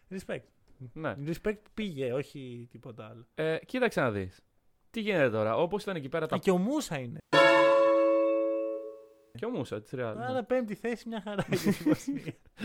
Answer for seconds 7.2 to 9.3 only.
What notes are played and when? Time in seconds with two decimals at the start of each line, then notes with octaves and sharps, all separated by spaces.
7.33 E4 A4 C#5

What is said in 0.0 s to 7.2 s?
Respect. Ναι. Respect που πήγε, όχι τίποτα άλλο. Ε, κοίταξε να δεις. Τι γίνεται τώρα, όπως ήταν εκεί πέρα τα. Α, και ο Μούσα είναι.